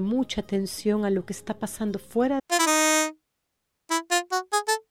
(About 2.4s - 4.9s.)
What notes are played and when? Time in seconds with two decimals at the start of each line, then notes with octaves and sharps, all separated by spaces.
2.52 F4
2.59 E4
2.67 D#4
3.91 E4
4.11 F4
4.32 F#4
4.53 G#4
4.68 A4